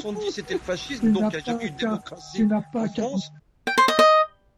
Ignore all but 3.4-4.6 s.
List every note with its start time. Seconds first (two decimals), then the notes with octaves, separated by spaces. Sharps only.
3.67 G5
3.78 C5
3.88 D#5
3.99 D#5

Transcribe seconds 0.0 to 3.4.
70, c'était le Tu fascisme, donc il n'y a jamais eu de démocratie. Tu n'as pas en France.